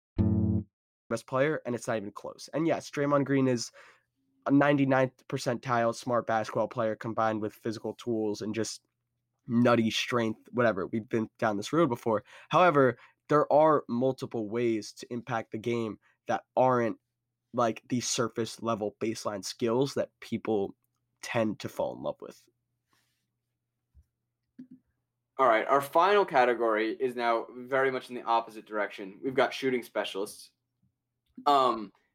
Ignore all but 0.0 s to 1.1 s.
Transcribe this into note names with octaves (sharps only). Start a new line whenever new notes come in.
F#2 A2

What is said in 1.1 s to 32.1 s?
best player, and it's not even close. And yes, Draymond Green is a 99th percentile smart basketball player combined with physical tools and just nutty strength, whatever. We've been down this road before. However, there are multiple ways to impact the game that aren't like the surface level baseline skills that people tend to fall in love with. All right, our final category is now very much in the opposite direction. We've got shooting specialists. Um